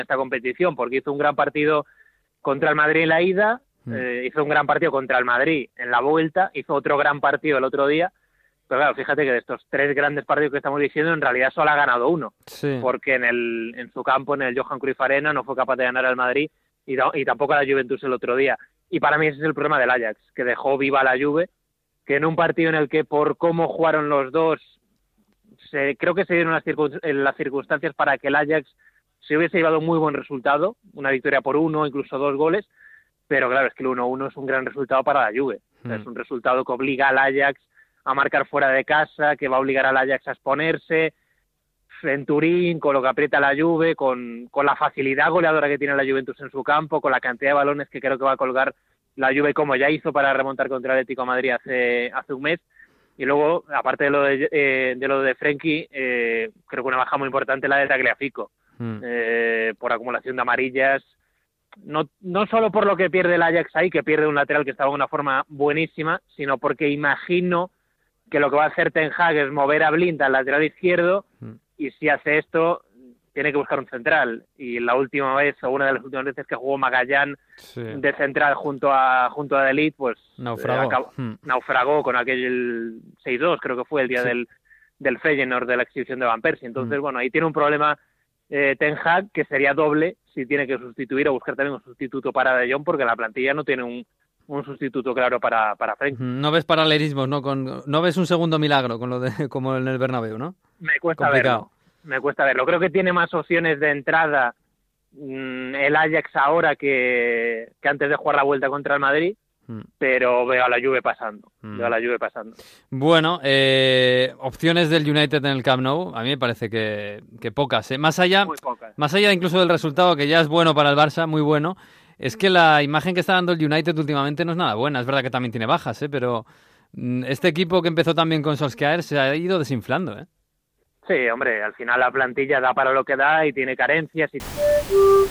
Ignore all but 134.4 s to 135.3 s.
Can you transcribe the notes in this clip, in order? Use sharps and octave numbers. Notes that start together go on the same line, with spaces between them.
D5
G4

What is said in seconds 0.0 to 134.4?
esta competición, porque hizo un gran partido contra el Madrid en la ida, mm. eh, hizo un gran partido contra el Madrid en la vuelta, hizo otro gran partido el otro día, pero claro, fíjate que de estos tres grandes partidos que estamos diciendo, en realidad solo ha ganado uno, porque en, el, en su campo, en el Johan Cruyff Arena, no fue capaz de ganar al Madrid y, y tampoco a la Juventus el otro día. Y para mí ese es el problema del Ajax, que dejó viva la Juve, que en un partido en el que por cómo jugaron los dos creo que se dieron las, las circunstancias para que el Ajax se hubiese llevado un muy buen resultado, una victoria por uno, incluso dos goles, pero claro, es que el 1-1 es un gran resultado para la Juve. Es hmm. un resultado que obliga al Ajax a marcar fuera de casa, que va a obligar al Ajax a exponerse en Turín, con lo que aprieta la Juve, con, con la facilidad goleadora que tiene la Juventus en su campo, con la cantidad de balones que creo que va a colgar la Juve como ya hizo para remontar contra el Atlético de Madrid hace, hace un mes y luego, aparte de lo de, eh, de lo de Frenkie, eh, creo que una baja muy importante la de Tagliafico, mm. eh, por acumulación de amarillas. No, no solo por lo que pierde el Ajax ahí, que pierde un lateral que estaba en una forma buenísima, sino porque imagino que lo que va a hacer Ten Hag es mover a Blind al lateral izquierdo mm. y si hace esto tiene que buscar un central. Y la última vez, o una de las últimas veces que jugó Magallán de central junto a junto a Delit, pues naufragó, eh, hmm. naufragó con aquel 6-2, creo que fue el día del, del Feyenoord de la exhibición de Van Persie. Entonces, hmm. bueno, ahí tiene un problema eh, Ten Hag que sería doble si tiene que sustituir o buscar también un sustituto para De Jong, porque la plantilla no tiene un, un sustituto claro para, para Frank. No ves paralelismos, ¿no? Con, no ves un segundo milagro con lo de, como en el Bernabéu, ¿no? Me cuesta verlo me cuesta verlo. Creo que tiene más opciones de entrada mm, el Ajax ahora que, antes de jugar la vuelta contra el Madrid, mm. pero veo a la Juve pasando. Mm. Veo a la Juve pasando. Bueno, eh, opciones del United en el Camp Nou, a mí me parece que, pocas. ¿eh? Más allá, más allá incluso del resultado que ya es bueno para el Barça, muy bueno. Es que la imagen que está dando el United últimamente no es nada buena. Es verdad que también tiene bajas, ¿eh? pero este equipo que empezó también con Solskjaer se ha ido desinflando. ¿eh? Sí, hombre, al final la plantilla da para lo que da y tiene carencias y